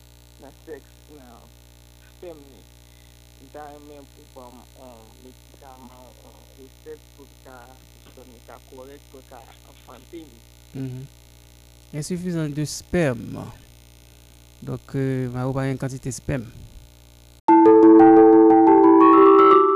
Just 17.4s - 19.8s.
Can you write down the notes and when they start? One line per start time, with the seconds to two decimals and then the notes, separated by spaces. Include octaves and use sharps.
17.48 E4 A5
17.66 A4
17.83 E4
17.99 E4 G5
18.17 A4
18.33 E4
18.50 E4 G5
18.67 G4 A5
18.84 E4 B5
19.00 E4 C#6
19.13 G4 E6
19.26 D6
19.35 G4 E6
19.51 F#4 D6